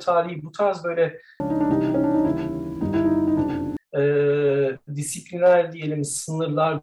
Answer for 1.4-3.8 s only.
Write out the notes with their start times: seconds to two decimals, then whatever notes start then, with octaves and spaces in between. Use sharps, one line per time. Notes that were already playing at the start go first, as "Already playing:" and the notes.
Already playing: C#2 C#3 F3 C#4 D4
1.50 D#4
1.60 D4
1.69 C2 C3 E3 G3 D#4
1.94 C#4
2.04 D4
2.14 D#4
2.25 D#2 C#3 E3 G3 E4
2.80 G1 G2 D#3 G3 D#4
2.94 E4
3.05 D#4
3.27 D#4
3.36 F#1 F2 C3 D4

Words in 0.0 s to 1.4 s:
tarihi bu tarz böyle